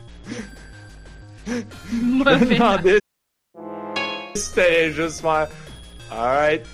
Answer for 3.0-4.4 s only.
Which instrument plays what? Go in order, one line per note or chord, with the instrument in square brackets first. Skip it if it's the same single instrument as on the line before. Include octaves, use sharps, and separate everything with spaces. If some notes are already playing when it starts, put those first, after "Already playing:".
[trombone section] G#2 E3 F3
[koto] C#5 G#5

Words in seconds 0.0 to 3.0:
Je me Mauvais demandais